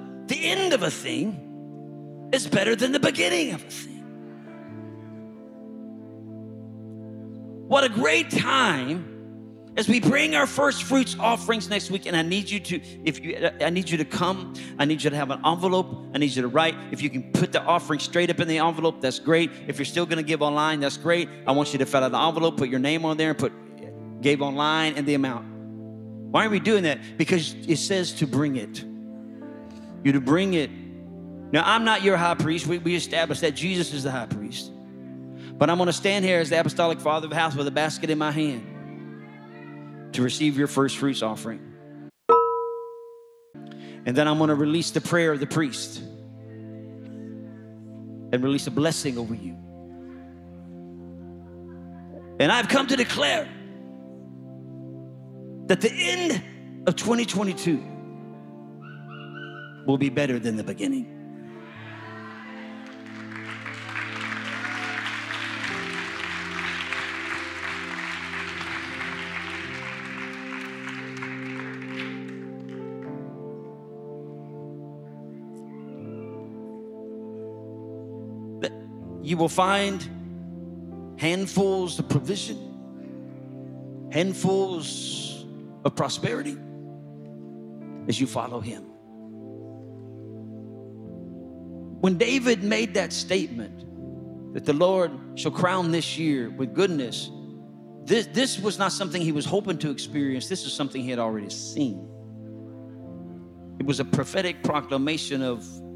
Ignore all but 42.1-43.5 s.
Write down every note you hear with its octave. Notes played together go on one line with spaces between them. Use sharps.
A#4 B5